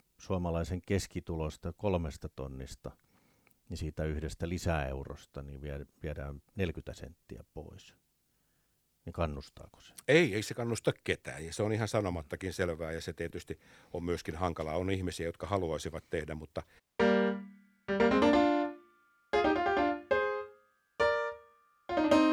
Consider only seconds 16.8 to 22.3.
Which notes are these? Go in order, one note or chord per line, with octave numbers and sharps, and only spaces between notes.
G3 A#3
G3
G3 A#3
G#3 C4
A#3 D4
D4 F4
F4 G#4
D#4 G4
F4
G4
D4 F4
G#4 C5
A#4 D5
F4
D#4
D4
C4 D#4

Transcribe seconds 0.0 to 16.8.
suomalaisen keskitulosta kolmesta tonnista, niin siitä yhdestä lisäeurosta, niin viedään 40 senttiä pois. Niin kannustaako se? Ei, ei se kannusta ketään. Ja se on ihan sanomattakin selvää ja se tietysti on myöskin hankalaa. On ihmisiä, jotka haluaisivat tehdä, mutta